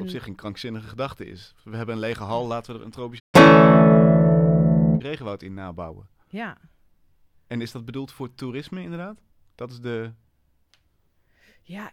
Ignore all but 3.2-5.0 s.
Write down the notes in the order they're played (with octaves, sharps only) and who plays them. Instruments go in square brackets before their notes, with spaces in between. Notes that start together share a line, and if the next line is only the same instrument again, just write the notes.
[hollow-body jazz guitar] D2 E3 A3 C#4